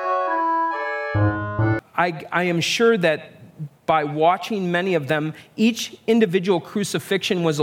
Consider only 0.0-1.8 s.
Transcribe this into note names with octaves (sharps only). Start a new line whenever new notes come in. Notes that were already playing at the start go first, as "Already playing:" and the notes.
Already playing: F#4 C#5 E5 G#5
E4
A4 D5 G#5
G#2 G#3
A2 D4 A4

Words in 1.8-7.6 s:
I, I am sure that by watching many of them, each individual crucifixion was a